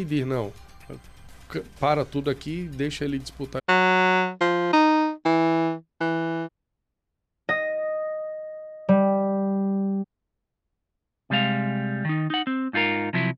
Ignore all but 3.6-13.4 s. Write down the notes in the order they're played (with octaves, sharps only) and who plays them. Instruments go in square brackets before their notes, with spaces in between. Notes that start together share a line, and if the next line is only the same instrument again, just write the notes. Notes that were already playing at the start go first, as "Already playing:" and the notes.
[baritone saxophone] F#3
F3
D#4
E3
E3
[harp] D#5
G3
[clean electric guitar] C3 G3 G#3 F5
D#3 D#4
D#4 F#5
C4
G#2 D#4 F4 G#4 A#4
C3 F3 F#3 E4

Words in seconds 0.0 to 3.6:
dizer, não, para tudo aqui deixa ele disputar